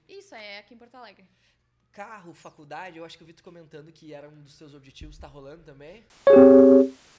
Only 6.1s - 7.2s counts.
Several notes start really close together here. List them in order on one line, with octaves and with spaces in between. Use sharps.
C#5 G#4 G4 C4